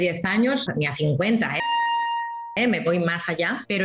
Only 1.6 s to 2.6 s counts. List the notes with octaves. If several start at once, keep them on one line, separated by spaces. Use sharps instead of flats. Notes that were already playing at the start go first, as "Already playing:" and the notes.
Already playing: A#5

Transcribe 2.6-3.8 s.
¿eh? me voy más allá, pero